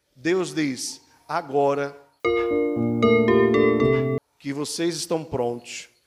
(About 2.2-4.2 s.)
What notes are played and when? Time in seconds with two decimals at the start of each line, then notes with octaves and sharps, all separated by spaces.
2.25 F4 A#4
2.51 D4
2.76 A#2
3.03 A3 A#4
3.28 F4 G4
3.54 D4 A4
3.80 C3 A4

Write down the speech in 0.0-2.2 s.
Deus diz: agora